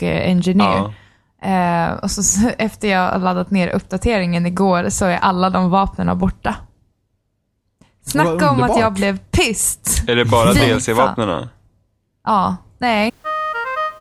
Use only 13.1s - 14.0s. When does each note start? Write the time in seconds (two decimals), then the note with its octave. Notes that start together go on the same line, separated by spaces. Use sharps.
13.25 D#5
13.54 A#4
13.65 C5
13.76 D#5